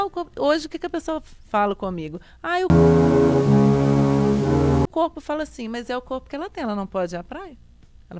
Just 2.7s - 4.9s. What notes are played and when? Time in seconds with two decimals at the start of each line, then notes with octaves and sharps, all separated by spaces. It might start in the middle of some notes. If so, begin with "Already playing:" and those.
Already playing: E2 C#3
3.45 C#2 C#3
4.39 D#2 C#3